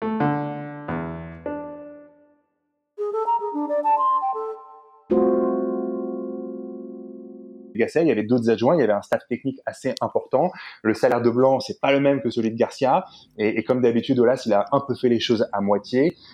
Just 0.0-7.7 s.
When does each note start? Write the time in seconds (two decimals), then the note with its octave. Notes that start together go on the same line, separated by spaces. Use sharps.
0.02 A3
0.20 D3
0.88 E2
1.46 D4
2.98 G#4
3.13 A4
3.26 A#5
3.40 G#4
3.53 D4
3.69 D5
3.84 A5
3.98 C6
4.21 G5
4.34 A4
5.10 G3 A3 C4 F4 F#4 C5